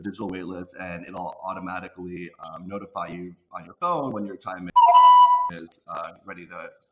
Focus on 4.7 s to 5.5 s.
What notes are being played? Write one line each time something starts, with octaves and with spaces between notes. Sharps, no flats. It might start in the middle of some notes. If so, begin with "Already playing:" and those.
B5
A#5
F5
B5